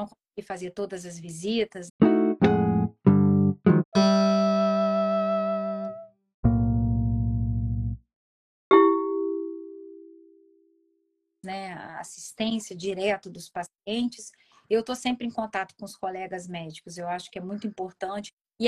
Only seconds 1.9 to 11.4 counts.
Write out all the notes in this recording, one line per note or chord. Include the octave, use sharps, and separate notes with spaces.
A3 D#4 E4 F#4
F2 A2 G#3 F#4 G#4 F#5
G2 D3 G3
D#3 F3 F#3 G#3
G3 E5
B1 A2 A#3
E4 G4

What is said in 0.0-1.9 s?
conseguir fazer todas as visitas,